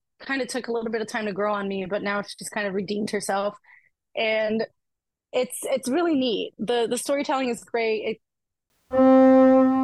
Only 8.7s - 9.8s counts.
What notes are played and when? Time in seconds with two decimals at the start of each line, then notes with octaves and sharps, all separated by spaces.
8.94 C4 C5